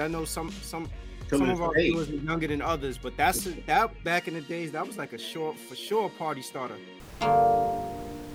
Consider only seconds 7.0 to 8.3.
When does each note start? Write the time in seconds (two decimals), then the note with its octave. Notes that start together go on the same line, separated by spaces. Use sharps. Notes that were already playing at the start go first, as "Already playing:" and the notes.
7.21 G2 D3 F3 A#3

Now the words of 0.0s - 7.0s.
I know some some Till some of our day. viewers are younger than others, but that's a, that back in the days that was like a short for sure party starter.